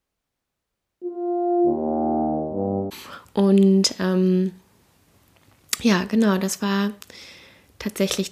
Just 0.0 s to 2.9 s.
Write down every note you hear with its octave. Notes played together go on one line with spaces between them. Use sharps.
F4
D#2
G2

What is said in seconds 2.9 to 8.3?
Und ähm, ja, genau, das war tatsächlich